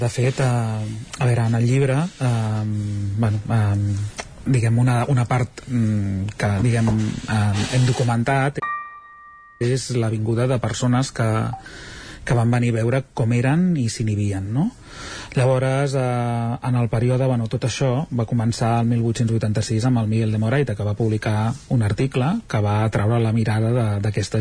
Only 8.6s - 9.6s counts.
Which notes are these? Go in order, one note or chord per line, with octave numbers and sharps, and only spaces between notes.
D6 A#6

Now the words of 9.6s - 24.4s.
és la vinguda de persones que, que van venir a veure com eren i s'inhibien, no? Llavors, eh, en el període, bueno, tot això va començar el 1886 amb el Miguel de Moraita, que va publicar un article que va treure la mirada d'aquesta